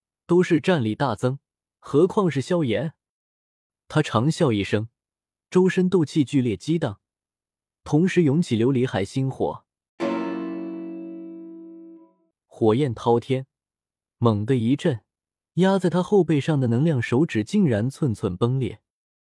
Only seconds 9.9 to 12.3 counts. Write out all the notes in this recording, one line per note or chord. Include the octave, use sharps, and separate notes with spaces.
F#3 A#3 C#4 E4 F4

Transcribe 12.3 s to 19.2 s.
火焰滔天。猛地一震，压在他后背上的能量手指竟然寸寸崩裂。